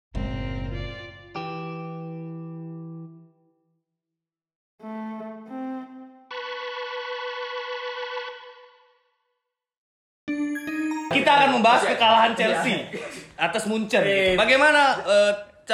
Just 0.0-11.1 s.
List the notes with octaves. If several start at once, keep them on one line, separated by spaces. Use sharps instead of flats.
F#1 A2 G#3 C4 A#4
F4 D5
E3 G4
A3
C4
B4 A5 B5 C#6
D4
G#6
D#4
A#5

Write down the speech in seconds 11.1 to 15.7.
kita akan membahas kekalahan Chelsea atas Munchen. Eh. Bagaimana ca-